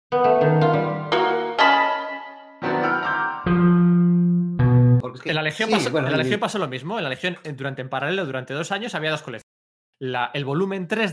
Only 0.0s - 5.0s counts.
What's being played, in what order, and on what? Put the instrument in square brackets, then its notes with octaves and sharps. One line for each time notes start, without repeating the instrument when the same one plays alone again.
[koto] B3
A3
D#3
F4
G3
[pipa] A#3 F#4
C#4 D#5 A5 B5
[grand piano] D#3 F#3 B3 C4 D4 E4
F#5 G5 B5 E6 F6
A#5 C6 D6 E6 G6
[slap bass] F3
B2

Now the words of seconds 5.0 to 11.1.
Porque es que, en la Legión, pasó, la Legión pasó lo mismo. En la Legión, durante, en paralelo, durante dos años, había dos colecciones. el volumen 3